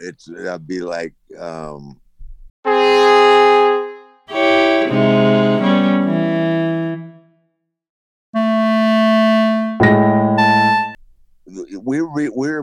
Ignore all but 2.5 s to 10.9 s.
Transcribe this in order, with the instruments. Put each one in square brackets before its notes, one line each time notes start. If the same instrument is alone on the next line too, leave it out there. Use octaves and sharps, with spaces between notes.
[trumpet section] C4 G#4
[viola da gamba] E4 G4 C#5
C3 G#3 D#4
G3 B3 C#4
E3
[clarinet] A3
[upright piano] A2 G#3 A#6
[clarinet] A5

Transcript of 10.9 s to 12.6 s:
we we we're